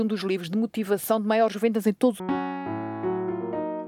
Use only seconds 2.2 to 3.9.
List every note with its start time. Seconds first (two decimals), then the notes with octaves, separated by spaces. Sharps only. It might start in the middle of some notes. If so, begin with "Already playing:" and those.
Already playing: F#3
2.29 C#4 F#4
2.66 A2
3.03 F#3 F#4
3.28 F4
3.41 A#3
3.53 D#4